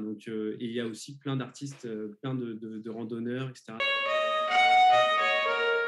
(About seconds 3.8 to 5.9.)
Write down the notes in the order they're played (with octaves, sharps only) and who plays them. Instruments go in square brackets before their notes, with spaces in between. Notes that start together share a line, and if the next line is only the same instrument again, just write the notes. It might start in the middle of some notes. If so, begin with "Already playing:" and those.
Already playing: [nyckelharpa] C#5
D#5
F#5
D#5
C#5
A#4